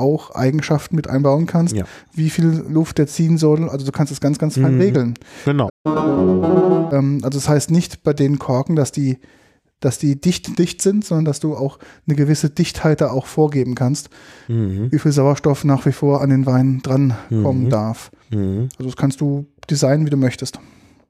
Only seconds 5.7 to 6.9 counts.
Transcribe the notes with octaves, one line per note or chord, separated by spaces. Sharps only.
D#3
D#3
C#3
F#2
F#2
E3
F#3
E3
F#3
E3